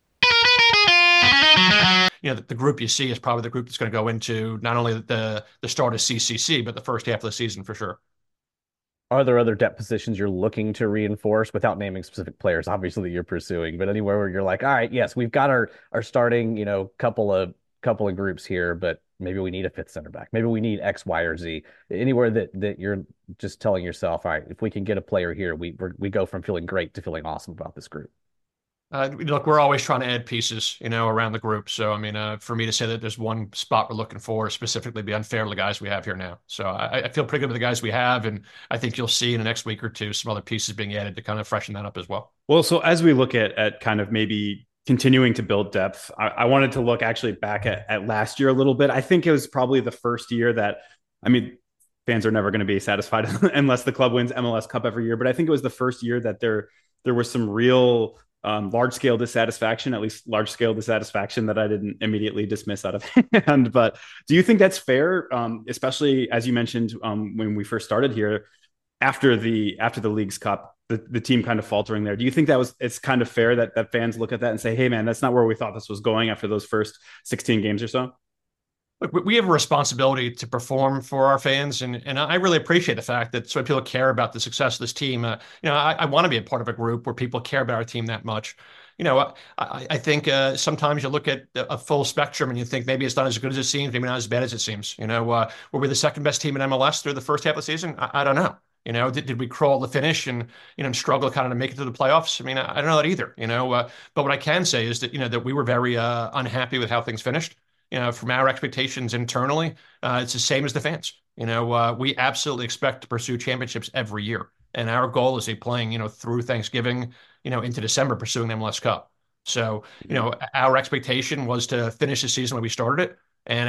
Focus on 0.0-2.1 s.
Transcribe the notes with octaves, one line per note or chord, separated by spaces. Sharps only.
B4
A#4
B4
A#4
G#4
F4
B3
C#4
D#4
F#3
G#3
F3
F#3